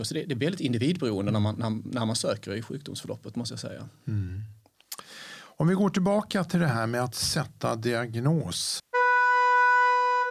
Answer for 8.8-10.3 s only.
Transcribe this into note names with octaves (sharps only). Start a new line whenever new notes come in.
B4